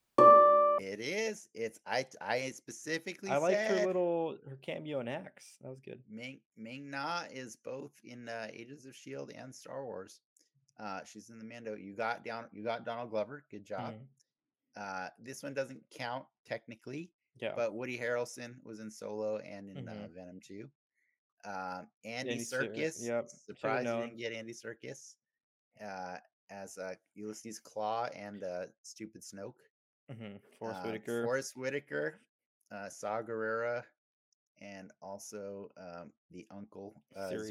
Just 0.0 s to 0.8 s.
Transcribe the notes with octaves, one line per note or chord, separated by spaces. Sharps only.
D5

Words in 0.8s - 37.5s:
it is. It's I. I specifically I like her little her cameo in X. That was good. Ming Ming Na is both in uh, Ages of Shield and Star Wars. Uh, she's in the Mando. You got down. You got Donald Glover. Good job. Mhm. Uh, this one doesn't count technically, Yeah, but Woody Harrelson was in Solo and in uh, Mhm. Venom 2. Um, Andy Andy Serkis. yep, Surprised you didn't get Andy Serkis uh, as uh, Ulysses Klaue and uh, Stupid Snoke. mhm, Forest Uh, Whitaker. Forest Whitaker, uh, Saw Gerrera, and also um, the uncle uh, Siri.